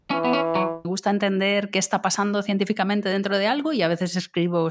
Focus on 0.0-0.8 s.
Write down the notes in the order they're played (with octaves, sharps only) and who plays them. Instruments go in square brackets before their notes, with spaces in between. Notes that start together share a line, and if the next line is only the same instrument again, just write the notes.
[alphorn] E3 [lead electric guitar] C#4
[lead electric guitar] B3
C#4
F#3